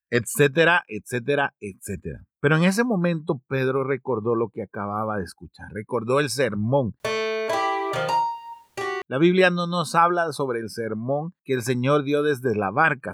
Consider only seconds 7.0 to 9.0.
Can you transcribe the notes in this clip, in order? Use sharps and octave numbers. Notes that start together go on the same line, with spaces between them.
A3
E4 G4
D#3 F3
A#5
F#4 G4